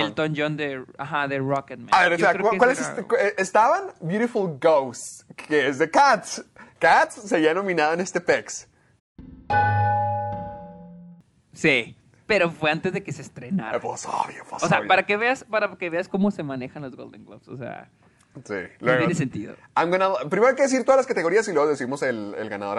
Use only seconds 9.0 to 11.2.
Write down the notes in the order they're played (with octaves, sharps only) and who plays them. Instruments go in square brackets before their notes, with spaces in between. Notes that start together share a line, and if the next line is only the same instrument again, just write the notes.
[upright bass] C4
[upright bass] G#2 [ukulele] B4 D5 G#5
[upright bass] F3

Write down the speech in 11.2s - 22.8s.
Sí, pero fue antes de que se estrenara. Eh, Pues obvio, pues O sea, obvio. para que veas, para que veas cómo se manejan los Golden Globes. O sea, Sí, no luego, tiene sentido. I'm gonna- primero hay que decir todas las categorías y luego decimos el, el ganador